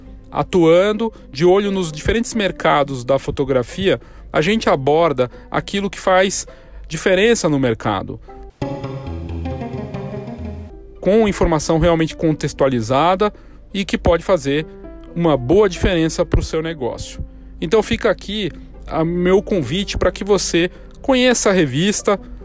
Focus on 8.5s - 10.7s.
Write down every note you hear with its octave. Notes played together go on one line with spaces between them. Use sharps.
C3 C#4
C3
E2
E2
C4
C3
A#3
C3 G#3
C3 G3
G#3
C3
A#3
E2
G#3